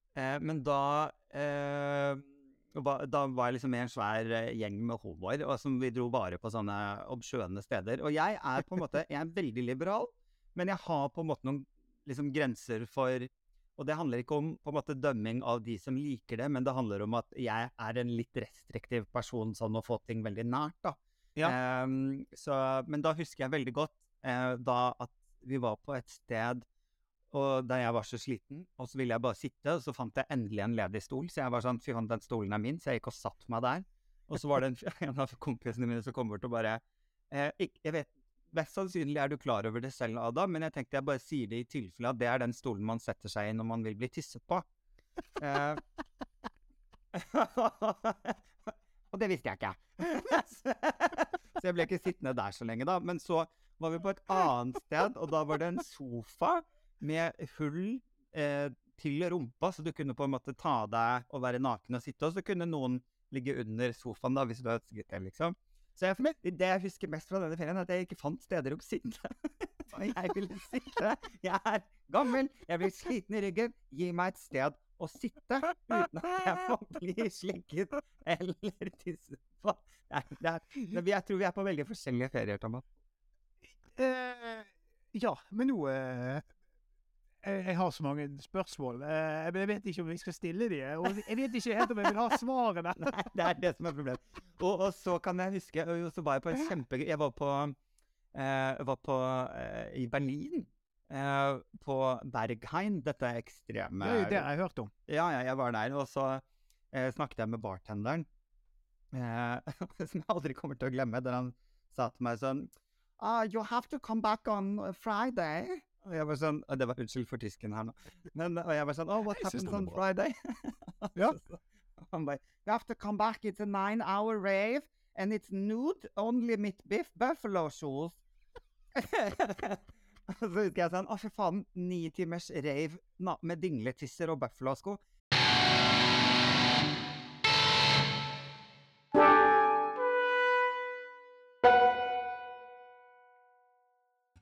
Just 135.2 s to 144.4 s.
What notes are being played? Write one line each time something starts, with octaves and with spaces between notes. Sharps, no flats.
D2 B2
C#2 A4
D4 G4 A4 G#5
B4
B4 F#5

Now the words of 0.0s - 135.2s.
Eh, men da eh, Da var jeg liksom med en svær eh, gjeng med og som vi dro bare på sånne obskjøne steder. Og jeg er på en måte Jeg er veldig liberal, men jeg har på en måte noen liksom grenser for og det handler ikke om på en måte dømming av de som liker det, men det handler om at jeg er en litt restriktiv person sånn å få ting veldig nært, da. Ja. Um, så, men da husker jeg veldig godt uh, da at vi var på et sted og da jeg var så sliten, og så ville jeg bare sitte, og så fant jeg endelig en ledig stol, så jeg var sånn, fy faen, den stolen er min, så jeg gikk og satt meg der. Og så var det en, en av kompisene mine som kom bort og bare eh, Jeg vet Mest sannsynlig er du klar over det selv, Ada, men jeg tenkte jeg bare sier det i tilfelle at det er den stolen man setter seg i når man vil bli tisset på. Eh, og det visste jeg ikke. så jeg ble ikke sittende der så lenge, da. Men så var vi på et annet sted, og da var det en sofa med hull eh, til rumpa, så du kunne på en måte ta deg og være naken og sitte, og så kunne noen ligge under sofaen da, hvis du ønsket det, liksom. Så jeg, det jeg husker mest fra denne ferien, er at jeg ikke fant steder å sitte. Og jeg ville sitte. Jeg er gammel, jeg blir sliten i ryggen. Gi meg et sted å sitte uten at jeg må bli slikket eller tisse på. Nei, er, det- jeg tror vi er på veldig forskjellige ferier, Thomas. Uh, ja, men nå jeg, har så mange spørsmål. Eh, jeg vet ikke om vi skal stille de. Og jeg vet ikke helt om jeg vil ha svarene. Nei, det er det som er problemet. Og, og så kan jeg huske og Så var jeg på en kjempe... Jeg var på, eh, var på eh, i Berlin. Eh, på Berghain, dette er ekstreme Det er jo det jeg har hørt om. Ja, ja, jeg var der, og så eh, snakket jeg med bartenderen, eh, som jeg aldri kommer til å glemme, der han sa til meg sånn ah, You have to come back on Friday. Og jeg var sånn og Det var unnskyld for tysken her nå. Men, og jeg var sånn Oh, what happens on. Friday? Ja. Han bare You have to come back, it's a nine hour rave, and it's nude, only mitt biff, buffalo shoes. Og så husker jeg sånn Å, fy faen, ni timers rave med dingletisser og buffalo-sko